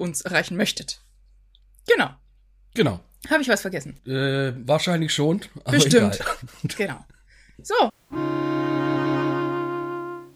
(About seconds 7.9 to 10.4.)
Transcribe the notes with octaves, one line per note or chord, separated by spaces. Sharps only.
C#3 D#4 F4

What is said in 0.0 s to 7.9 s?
uns erreichen möchtet. Genau. Genau. Habe ich was vergessen? Äh, wahrscheinlich schon. Bestimmt. Egal. Genau. So,